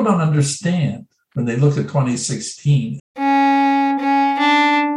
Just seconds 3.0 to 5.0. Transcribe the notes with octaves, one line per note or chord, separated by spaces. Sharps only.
C#4
C#4
D4